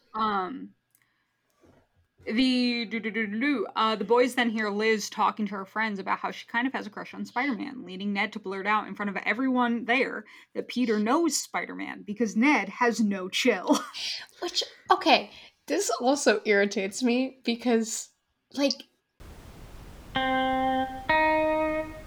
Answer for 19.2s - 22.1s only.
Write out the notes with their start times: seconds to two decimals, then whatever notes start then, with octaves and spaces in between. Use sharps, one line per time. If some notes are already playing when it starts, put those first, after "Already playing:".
20.16 C4
21.09 D#4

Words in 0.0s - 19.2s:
um the uh, the boys then hear Liz talking to her friends about how she kind of has a crush on Spider-Man, leading Ned to blurt out in front of everyone there that Peter knows Spider-Man because Ned has no chill. Which okay, this also irritates me because like